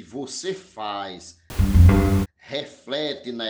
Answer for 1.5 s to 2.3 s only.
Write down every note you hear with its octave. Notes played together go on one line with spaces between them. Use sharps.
G2
F2
G2